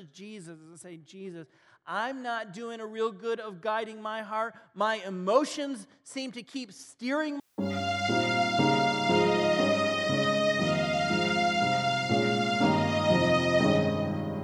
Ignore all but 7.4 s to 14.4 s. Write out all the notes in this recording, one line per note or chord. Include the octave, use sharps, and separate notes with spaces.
G2 G3 C#4 F5
A#2 G3 C4 D#4
C#3 G3 A#3 D#4
G#2 F3 G#3 D#4 D#5
G#2 G3 C#4
C#3 G#3 C#4
F2 D#3 G3 A#3 F5
G#2 F3 G#3 C4 D#4
C3 G3 C4 D#4
A#2 G#3 C#4 F5
G2 D#3 G3 A#3 C#4 D#5
F2 C3 F3
G2 D#3 G#3 C#4